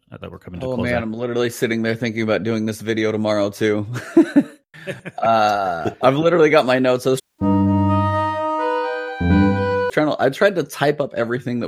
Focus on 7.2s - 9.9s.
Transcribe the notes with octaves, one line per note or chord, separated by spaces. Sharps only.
G2 D#4
D#4
D#5
D#4
D#4
B4
G5
G5
F2
G2 B4
B4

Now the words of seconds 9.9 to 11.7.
trying to, I tried to type up everything that